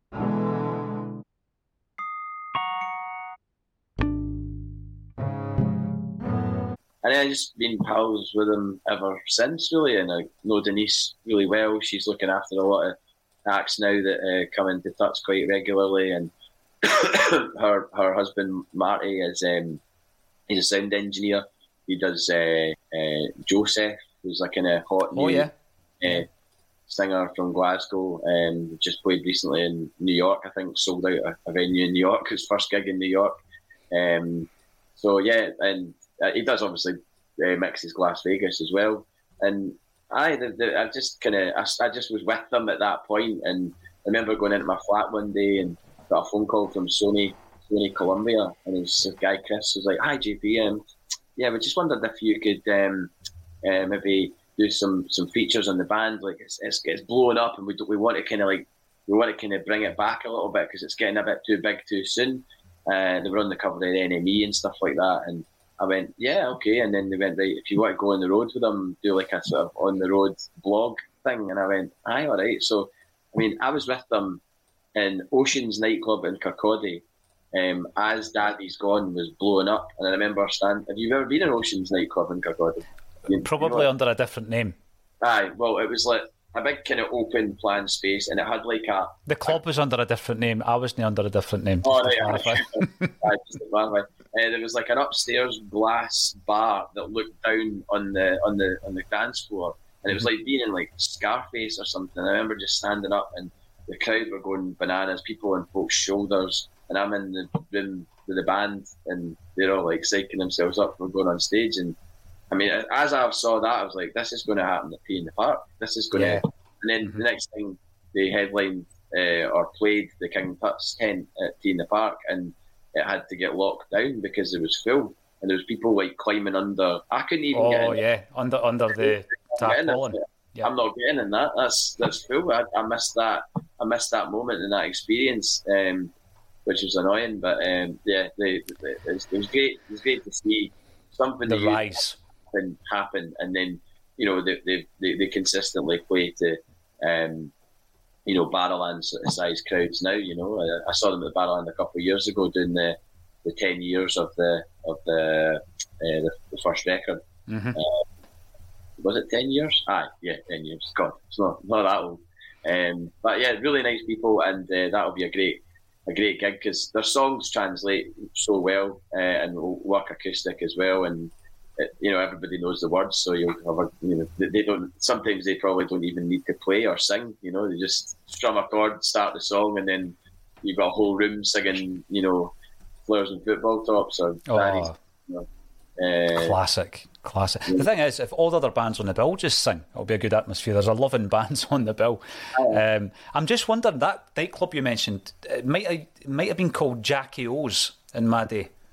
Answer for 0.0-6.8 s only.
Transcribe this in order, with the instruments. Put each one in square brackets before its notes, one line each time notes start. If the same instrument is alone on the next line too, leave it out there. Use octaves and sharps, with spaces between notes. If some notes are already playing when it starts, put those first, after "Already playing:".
[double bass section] B2 D3 E3 G#3
[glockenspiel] D#6 C7
[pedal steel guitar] F#5 A#5 C#6
[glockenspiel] C#7
[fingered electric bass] G#1 B2 D4
[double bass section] G#2 C#3
[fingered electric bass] C3 F3 G#3
[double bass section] F#2 A2 B3